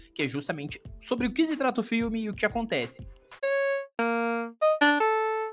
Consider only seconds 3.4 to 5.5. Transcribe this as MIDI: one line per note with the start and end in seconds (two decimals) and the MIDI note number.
3.43 3.80 73
3.99 4.46 58
4.62 4.74 75
4.81 4.98 62
5.00 5.47 69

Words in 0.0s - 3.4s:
que é justamente sobre o que se trata o filme e o que acontece.